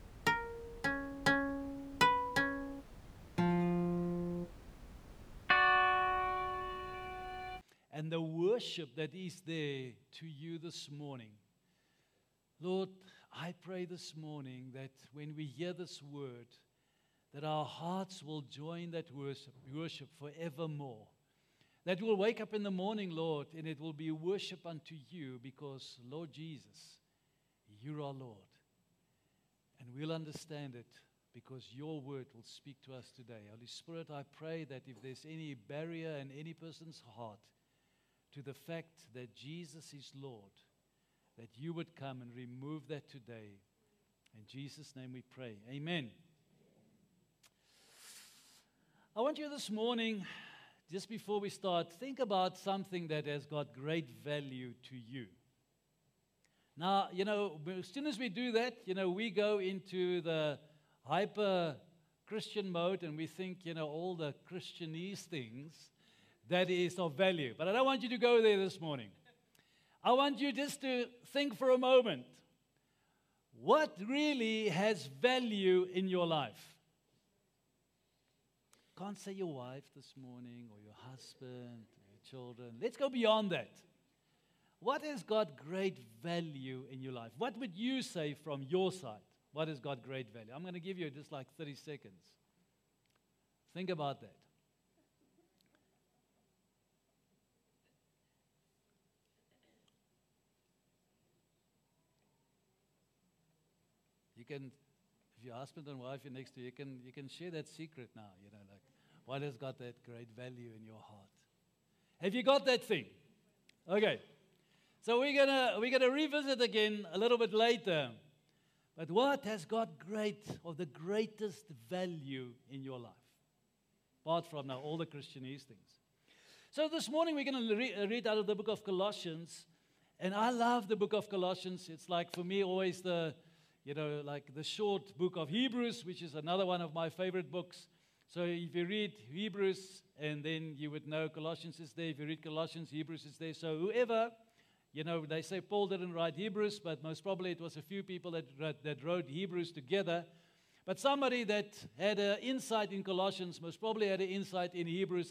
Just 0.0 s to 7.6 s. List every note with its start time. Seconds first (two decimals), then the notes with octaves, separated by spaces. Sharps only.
0.27 A#4
0.84 C#4
1.26 C#4
2.01 B4
2.36 C#4
3.38 F3
5.50 F#4 D5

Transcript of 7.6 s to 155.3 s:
and the worship that is there to you this morning, Lord, I pray this morning that when we hear this word, that our hearts will join that worship, worship forevermore. That we'll wake up in the morning, Lord, and it will be worship unto you because, Lord Jesus, you're our Lord. And we'll understand it because your word will speak to us today. Holy Spirit, I pray that if there's any barrier in any person's heart to the fact that Jesus is Lord, that you would come and remove that today. In Jesus' name we pray. Amen. I want you this morning, just before we start, think about something that has got great value to you. Now, you know, as soon as we do that, you know, we go into the hyper Christian mode and we think, you know, all the Christianese things that is of value. But I don't want you to go there this morning. I want you just to think for a moment what really has value in your life? Can't say your wife this morning or your husband or your children. Let's go beyond that. What has got great value in your life? What would you say from your side? What has got great value? I'm going to give you just like 30 seconds. Think about that. You can, your husband and wife are next to you, you can, you can share that secret now, you know, like what has got that great value in your heart? Have you got that thing? Okay. So we're gonna we're gonna revisit again a little bit later. But what has got great or the greatest value in your life? Apart from now all the Christianese things. So this morning we're going to re- read out of the book of Colossians. And I love the book of Colossians. It's like for me always the, you know, like the short book of Hebrews, which is another one of my favorite books. So if you read Hebrews, and then you would know Colossians is there. If you read Colossians, Hebrews is there. So whoever, you know, they say Paul didn't write Hebrews, but most probably it was a few people that, wrote, that wrote Hebrews together. But somebody that had an insight in Colossians most probably had an insight in Hebrews